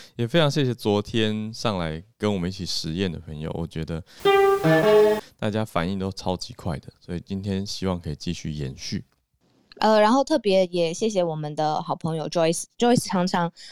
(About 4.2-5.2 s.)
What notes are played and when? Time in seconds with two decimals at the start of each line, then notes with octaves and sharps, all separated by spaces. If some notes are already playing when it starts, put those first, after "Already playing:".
4.25 G4
4.64 D#3
4.83 G#3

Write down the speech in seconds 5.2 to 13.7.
大家反应都超级快的，所以今天希望可以继续延续。呃，然后特别也谢谢我们的好朋友 Joyce，Joyce 常常